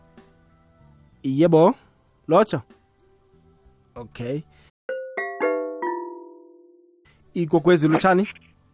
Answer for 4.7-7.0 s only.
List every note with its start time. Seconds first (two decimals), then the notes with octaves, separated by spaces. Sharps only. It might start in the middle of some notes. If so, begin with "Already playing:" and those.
4.89 C5
5.17 G4 F5
5.40 D#4 G4 B4 E5
5.82 E4 F4